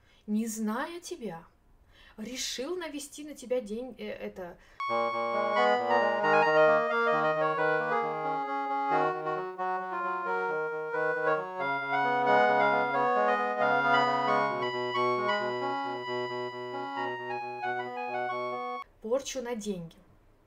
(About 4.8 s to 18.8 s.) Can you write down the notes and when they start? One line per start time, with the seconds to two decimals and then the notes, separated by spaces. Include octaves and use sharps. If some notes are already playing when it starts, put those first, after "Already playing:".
Already playing: C#6
4.89 A#2
5.12 A#2
5.33 G#3
5.56 B3 B5
5.78 A#2
5.90 A#5
6.00 G#3
6.23 D#3 A#5
6.33 G#5
6.42 D#3 A#5
6.56 D#5
6.67 A#3
6.90 A#3 F5
7.06 D#5
7.12 D#3
7.24 D#5
7.35 D#3
7.41 C#5
7.57 D#3 B4
7.80 A#3
7.91 G#4
8.02 D#3
8.24 C#4
8.47 C#4
8.69 C#4
8.91 D#3 F#4
9.13 D#3
9.25 F#4
9.36 F#3
9.58 F#3 F#4
9.80 F#3
9.92 F4
10.04 F#3
10.25 F#3 A#4
10.48 D#3
10.71 D#3
10.93 D#3 B4
11.15 D#3
11.26 C#5
11.37 F#3
11.59 C#3 F5
11.81 C#3
11.92 F#5
12.04 B3
12.26 G#3 F#5
12.48 C#3
12.59 F5
12.72 B3
12.93 B3 C#5
13.15 G#3
13.28 D#5
13.38 B3
13.60 C#3 F5
13.83 B3
13.93 B5
14.06 C#3
14.27 G#3 C#6
14.49 B2
14.62 B5
14.72 B2
14.94 B2 C#6
15.17 G#3
15.28 B5
15.40 B2
15.61 C#4
15.84 B2
16.06 B2
16.29 B2
16.52 B2
16.73 C#4
16.96 B2 A#5
17.18 B2
17.29 G#5
17.41 B2
17.62 B2 F#5
17.79 B5
17.85 B3
17.96 G#5
18.08 B2
18.14 F#5
18.29 B2 C#6
18.51 B3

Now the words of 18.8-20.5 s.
порчу на деньги.